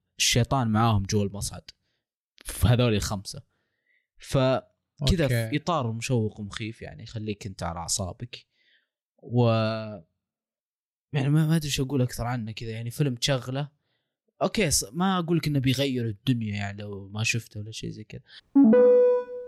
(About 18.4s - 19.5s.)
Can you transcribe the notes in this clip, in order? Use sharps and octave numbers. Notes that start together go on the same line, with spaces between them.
C#4
A3
B4